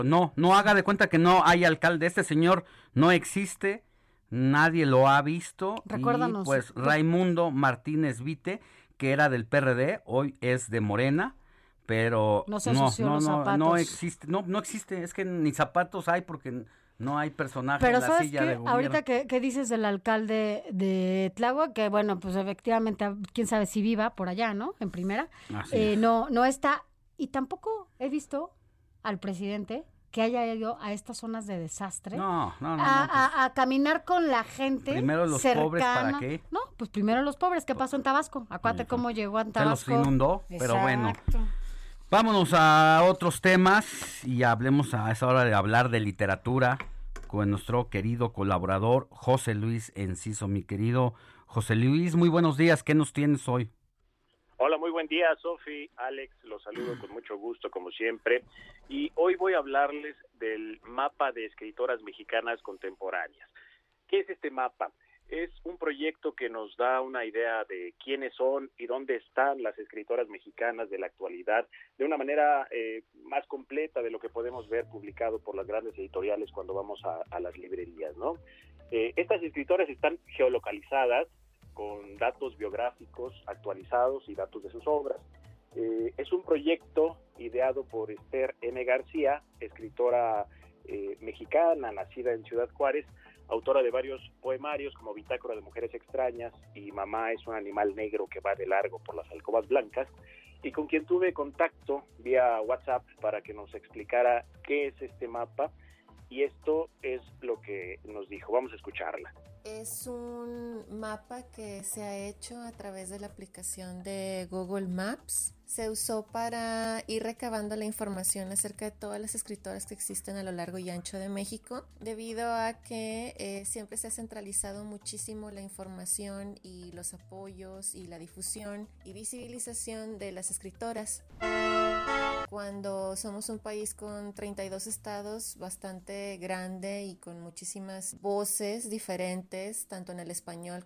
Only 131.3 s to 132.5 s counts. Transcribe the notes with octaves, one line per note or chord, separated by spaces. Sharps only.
A3 F4 E5
C#4 A4